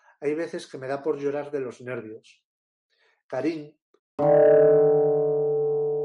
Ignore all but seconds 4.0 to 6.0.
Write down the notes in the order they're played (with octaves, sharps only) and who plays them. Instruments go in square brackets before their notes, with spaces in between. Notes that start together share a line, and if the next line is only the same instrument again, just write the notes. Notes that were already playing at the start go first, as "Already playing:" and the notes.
[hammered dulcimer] D3 D#3